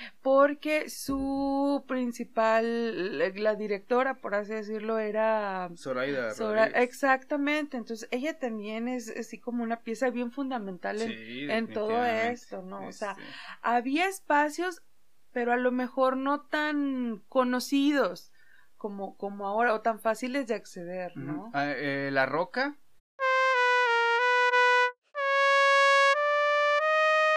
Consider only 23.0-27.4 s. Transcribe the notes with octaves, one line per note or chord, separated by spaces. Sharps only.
C5
B4
A#4
B4
B4
C#5
D5
D#5